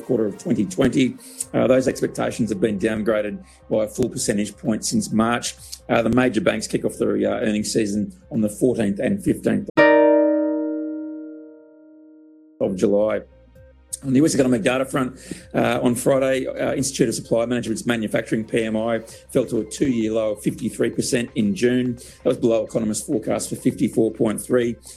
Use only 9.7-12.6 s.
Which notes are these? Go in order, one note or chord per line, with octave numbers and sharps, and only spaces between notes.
D#4 A#4 D5